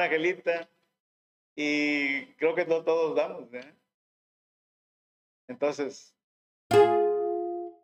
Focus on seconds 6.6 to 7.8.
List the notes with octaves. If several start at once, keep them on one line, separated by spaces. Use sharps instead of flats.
F4 G#4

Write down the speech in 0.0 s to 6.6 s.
Angelita y creo que no todos damos. ¿eh? Entonces,